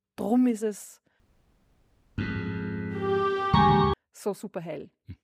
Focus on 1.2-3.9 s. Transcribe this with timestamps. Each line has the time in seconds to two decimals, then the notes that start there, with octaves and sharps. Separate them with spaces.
2.18 F2 G#2
2.96 G4
3.53 D#2 D3 G#3 G#5 A#5 C#6